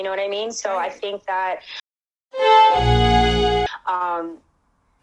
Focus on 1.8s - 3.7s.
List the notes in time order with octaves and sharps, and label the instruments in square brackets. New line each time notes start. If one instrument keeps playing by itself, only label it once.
[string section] A4 C5
A#1 G#4 F#5